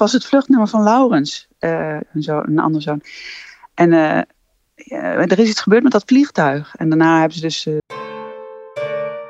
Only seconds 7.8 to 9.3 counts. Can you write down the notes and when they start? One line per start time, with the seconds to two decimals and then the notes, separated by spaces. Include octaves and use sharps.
7.90 D3 A3 A4 C5
8.76 D3 A3 A#4 D5